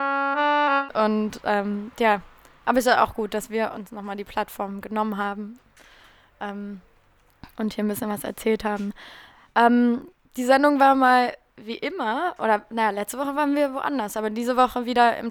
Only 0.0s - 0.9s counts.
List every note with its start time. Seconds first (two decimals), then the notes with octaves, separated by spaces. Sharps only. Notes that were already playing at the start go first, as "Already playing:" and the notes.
Already playing: C#4
0.35 D4
0.68 C#4